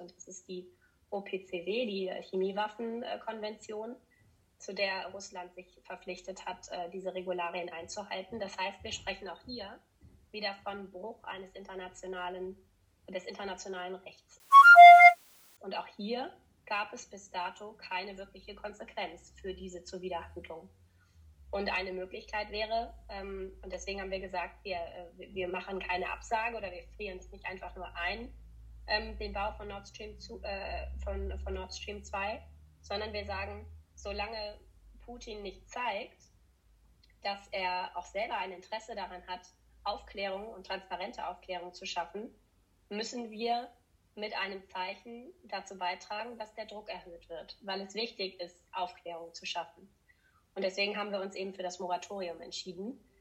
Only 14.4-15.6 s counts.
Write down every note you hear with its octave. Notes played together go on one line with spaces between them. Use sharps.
C#6
F6
F5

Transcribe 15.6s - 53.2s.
Und auch hier gab es bis dato keine wirkliche Konsequenz für diese Zuwiderhandlung. Und eine Möglichkeit wäre, ähm, und deswegen haben wir gesagt, wir, äh, wir machen keine Absage oder wir frieren es nicht einfach nur ein, ähm, den Bau von Nord Stream zu, äh, von, von Nord Stream 2, sondern wir sagen, solange Putin nicht zeigt, dass er auch selber ein Interesse daran hat, Aufklärung und transparente Aufklärung zu schaffen, müssen wir mit einem Zeichen dazu beitragen, dass der Druck erhöht wird, weil es wichtig ist, Aufklärung zu schaffen. Und deswegen haben wir uns eben für das Moratorium entschieden.